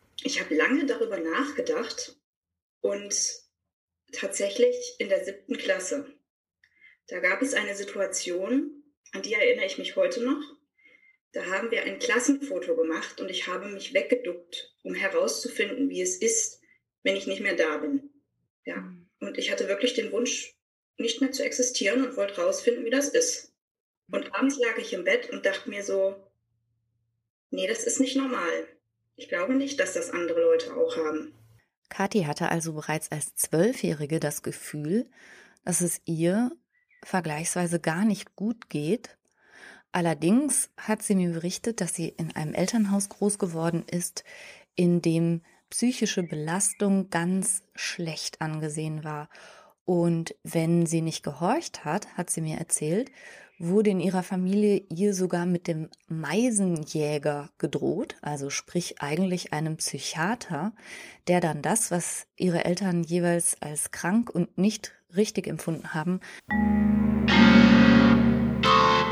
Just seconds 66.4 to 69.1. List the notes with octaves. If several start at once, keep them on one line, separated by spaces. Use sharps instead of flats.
D#2 C3 G#3
F3 G3 A3 A#3 C#4
A4 C5 C#6 D#6 E6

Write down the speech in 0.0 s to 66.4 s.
Ich habe lange darüber nachgedacht und tatsächlich in der siebten Klasse. Da gab es eine Situation, an die erinnere ich mich heute noch. Da haben wir ein Klassenfoto gemacht und ich habe mich weggeduckt, um herauszufinden, wie es ist, wenn ich nicht mehr da bin. Ja. Mhm. Und ich hatte wirklich den Wunsch, nicht mehr zu existieren und wollte rausfinden, wie das ist. Und abends lag ich im Bett und dachte mir so, nee, das ist nicht normal. Ich glaube nicht, dass das andere Leute auch haben. Kathi hatte also bereits als Zwölfjährige das Gefühl, dass es ihr vergleichsweise gar nicht gut geht. Allerdings hat sie mir berichtet, dass sie in einem Elternhaus groß geworden ist, in dem psychische Belastung ganz schlecht angesehen war und wenn sie nicht gehorcht hat, hat sie mir erzählt, wurde in ihrer Familie ihr sogar mit dem Meisenjäger gedroht, also sprich eigentlich einem Psychiater, der dann das, was ihre Eltern jeweils als krank und nicht richtig empfunden haben,